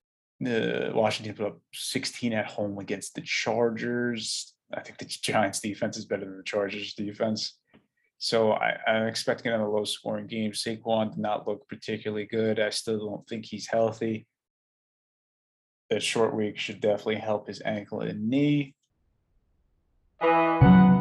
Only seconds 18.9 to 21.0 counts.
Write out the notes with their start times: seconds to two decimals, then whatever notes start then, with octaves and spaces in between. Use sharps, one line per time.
20.22 E3 D#5
20.62 C#3 F#3 B3 F#5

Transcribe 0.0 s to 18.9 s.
the Washington put up 16 at home against the Chargers. I think the Giants defense is better than the Chargers defense. So I, I'm expecting another low scoring game. Saquon did not look particularly good. I still don't think he's healthy. The short week should definitely help his ankle and knee.